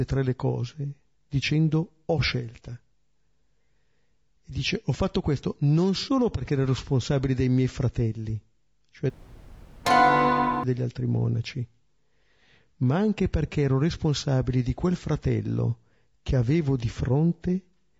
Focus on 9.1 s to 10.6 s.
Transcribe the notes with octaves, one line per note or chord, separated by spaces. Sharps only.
D3 D#3 F3 B3 F4 F#5